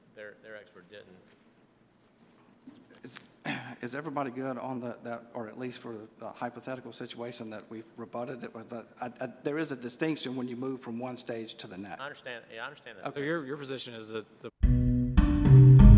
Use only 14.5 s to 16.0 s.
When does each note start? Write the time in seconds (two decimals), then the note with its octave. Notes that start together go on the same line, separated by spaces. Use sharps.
14.63 B2
15.17 D4
15.45 C3
15.79 G#1 G#3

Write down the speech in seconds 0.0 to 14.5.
their, their expert didn't? Is, is everybody good on the, that, or at least for the hypothetical situation that we've rebutted? It was, a- I- I- there is a distinction when you move from one stage to the next. I understand, yeah, I understand that. So your, your position is that the